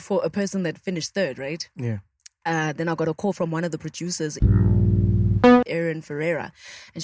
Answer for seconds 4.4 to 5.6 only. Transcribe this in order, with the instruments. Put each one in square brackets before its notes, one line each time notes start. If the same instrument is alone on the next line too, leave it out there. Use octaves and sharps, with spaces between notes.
[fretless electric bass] A#1 G2
[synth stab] B3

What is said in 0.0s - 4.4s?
for a person that finished third, right? Yeah. Uh, then I got a call from one of the producers,